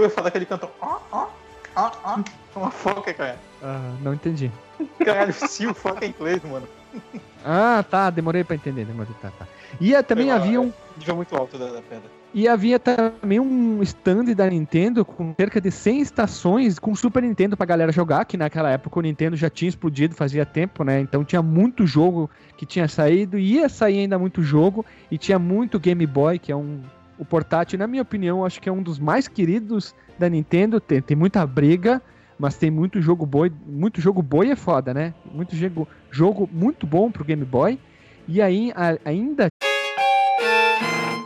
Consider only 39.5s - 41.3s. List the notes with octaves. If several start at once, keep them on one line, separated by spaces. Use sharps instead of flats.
G#4 C#5
C#5 G5
A3 A#4 A5
A#2 E3 A#3 C6